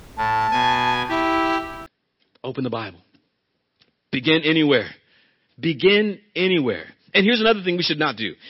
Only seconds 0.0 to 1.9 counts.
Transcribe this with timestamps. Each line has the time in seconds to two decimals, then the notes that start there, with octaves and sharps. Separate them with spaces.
0.17 A2 A5
0.52 B2 G#5
1.09 E4 G4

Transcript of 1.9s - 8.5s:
Open the Bible. Begin anywhere. Begin anywhere. And here's another thing we should not do.